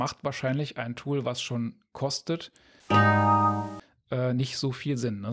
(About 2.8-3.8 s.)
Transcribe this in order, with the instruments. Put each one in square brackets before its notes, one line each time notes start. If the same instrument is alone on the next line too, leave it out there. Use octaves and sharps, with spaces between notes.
[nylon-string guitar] G#2 [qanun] G3 D#4 [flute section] G#5 A#5 D#6